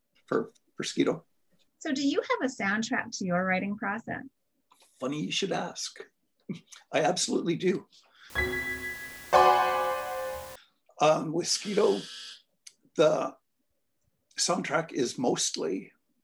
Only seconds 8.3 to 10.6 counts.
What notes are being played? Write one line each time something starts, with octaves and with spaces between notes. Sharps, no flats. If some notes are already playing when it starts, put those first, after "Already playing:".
G#6 B6
C5 D5 F#5 G#5 B5 C6